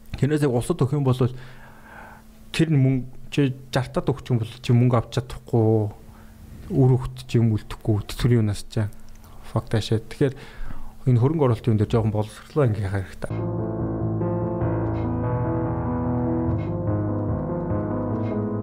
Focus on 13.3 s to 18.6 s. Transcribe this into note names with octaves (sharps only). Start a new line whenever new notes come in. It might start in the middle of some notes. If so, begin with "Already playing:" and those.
Already playing: A1
F3
A2
A1
A1
F3
A2
A1
E2
B3
B2
E4
E2
B3
B2
E4
G#1
F3
G#2
B3
G#1
F3
G#2
B3
A2
G#3